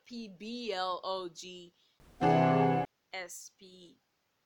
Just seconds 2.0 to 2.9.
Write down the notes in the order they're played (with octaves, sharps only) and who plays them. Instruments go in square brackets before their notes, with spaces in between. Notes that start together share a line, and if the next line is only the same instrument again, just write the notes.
[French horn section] C3 E3 [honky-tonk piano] C4 D4 G#4 [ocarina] F#5